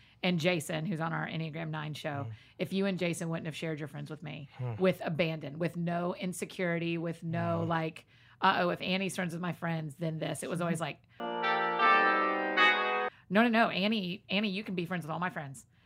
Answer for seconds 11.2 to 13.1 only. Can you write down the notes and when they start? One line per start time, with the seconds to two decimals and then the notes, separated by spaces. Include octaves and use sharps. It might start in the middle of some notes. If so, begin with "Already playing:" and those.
Already playing: F3 A#3 D4
11.40 G4 A4
11.78 B2 G3 C4 D#4 G4 A4
12.56 B2 G#3 B3 D#4 F#4 G#4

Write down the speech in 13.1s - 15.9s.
no, no, no, Annie, Annie, you can be friends with all my friends.